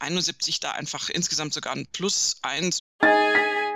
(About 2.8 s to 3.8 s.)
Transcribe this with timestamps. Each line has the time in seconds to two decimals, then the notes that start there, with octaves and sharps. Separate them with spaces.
3.03 D#4 G#4 G#5 A6
3.35 B6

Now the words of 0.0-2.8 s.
71 da einfach insgesamt sogar ein Plus eins